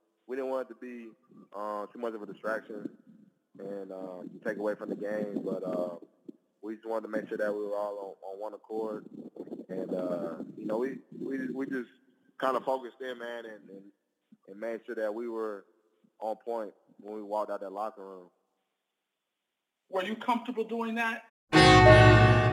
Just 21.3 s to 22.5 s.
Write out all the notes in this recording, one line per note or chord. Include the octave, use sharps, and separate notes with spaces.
B1 A2 D#3 A3 C4 F#4
A#2 D#3 D#5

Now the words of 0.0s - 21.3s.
we didn't want it to be uh, too much of a distraction and um, take away from the game. But uh, we just wanted to make sure that we were all on, on one accord, and uh, you know, we we we just kind of focused in, man, and, and and made sure that we were on point when we walked out that locker room. Were you comfortable doing that?